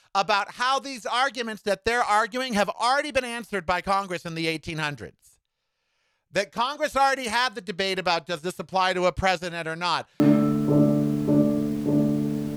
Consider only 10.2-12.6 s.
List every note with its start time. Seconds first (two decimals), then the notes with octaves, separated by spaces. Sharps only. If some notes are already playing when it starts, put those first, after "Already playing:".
Already playing: D3 A3 D4 E6
10.68 D3 A3 D4
11.27 D3 A3 D4
11.86 D3 A3 D4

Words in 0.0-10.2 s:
about how these arguments that they're arguing have already been answered by Congress in the 1800s. That Congress already had the debate about does this apply to a president or not.